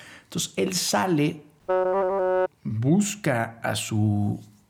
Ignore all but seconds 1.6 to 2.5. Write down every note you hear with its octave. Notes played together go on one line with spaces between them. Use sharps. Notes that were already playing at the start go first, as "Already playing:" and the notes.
F#3
F#3
G3
F#3
G3
F#3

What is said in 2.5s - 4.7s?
busca a su,